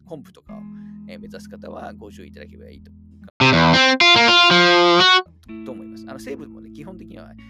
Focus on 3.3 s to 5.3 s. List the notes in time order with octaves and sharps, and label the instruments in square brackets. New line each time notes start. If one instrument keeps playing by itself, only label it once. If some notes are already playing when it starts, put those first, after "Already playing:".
[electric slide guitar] C3
E2
C4
F4
A#3
F4
F3
F#4